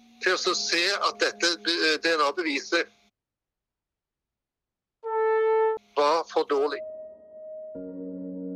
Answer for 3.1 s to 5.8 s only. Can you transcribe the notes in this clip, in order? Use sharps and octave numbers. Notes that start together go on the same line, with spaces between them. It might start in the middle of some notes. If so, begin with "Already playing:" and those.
A4